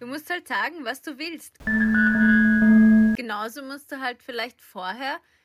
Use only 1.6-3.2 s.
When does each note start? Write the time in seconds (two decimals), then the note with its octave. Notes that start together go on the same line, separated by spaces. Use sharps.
1.67 A3 A6
1.80 G#6
1.94 F#6
2.07 G#6
2.15 A3
2.62 A3